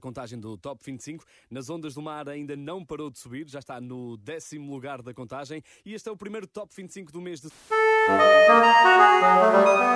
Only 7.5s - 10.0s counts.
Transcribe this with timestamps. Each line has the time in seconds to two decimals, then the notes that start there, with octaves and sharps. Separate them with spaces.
7.71 A4
8.07 G2
8.19 D#5
8.48 A#3
8.63 A#5
8.85 F#4
8.99 G#4
9.22 F#3
9.41 A3
9.53 G3
9.66 D#6
9.79 B3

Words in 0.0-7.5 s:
contagem do Top 25. Nas ondas do mar ainda não parou de subir, já está no décimo lugar da contagem. E este é o primeiro Top 25 do mês de